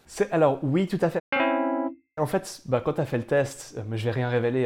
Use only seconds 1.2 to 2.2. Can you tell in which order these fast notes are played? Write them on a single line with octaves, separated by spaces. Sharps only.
C#4 C4 E4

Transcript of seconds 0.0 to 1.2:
Alors oui, tout à fait.